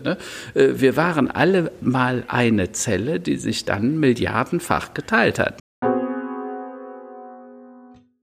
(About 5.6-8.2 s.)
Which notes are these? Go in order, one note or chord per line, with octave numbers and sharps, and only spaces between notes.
B3 C4 F#4 G#4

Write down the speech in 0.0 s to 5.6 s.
Ne? Äh, wir waren alle mal eine Zelle, die sich dann milliardenfach geteilt hat.